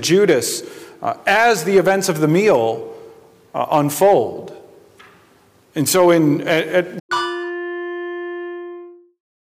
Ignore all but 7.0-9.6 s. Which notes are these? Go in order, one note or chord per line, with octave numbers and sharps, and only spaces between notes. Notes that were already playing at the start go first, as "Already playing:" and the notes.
F4 B5 D6 F#6